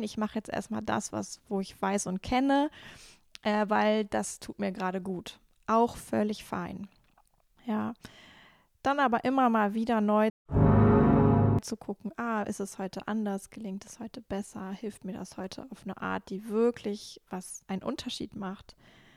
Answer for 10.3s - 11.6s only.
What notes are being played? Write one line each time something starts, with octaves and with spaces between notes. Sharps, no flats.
G#1 D#2 C#3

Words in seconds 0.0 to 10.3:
Ich mache jetzt erstmal das, was, wo ich weiß und kenne, äh, weil das tut mir gerade gut. Auch völlig fein. Ja. Dann aber immer mal wieder neu